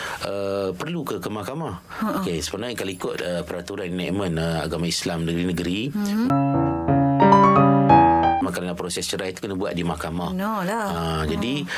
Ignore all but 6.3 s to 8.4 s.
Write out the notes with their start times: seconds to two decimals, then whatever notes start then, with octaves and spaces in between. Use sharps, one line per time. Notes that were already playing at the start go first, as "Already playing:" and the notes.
Already playing: C#3 E6
6.54 E2
6.88 C#3
7.20 G3 A#5
7.32 B5
7.44 C#6
7.56 C#3 D#6
7.89 E2 G#5
8.23 G5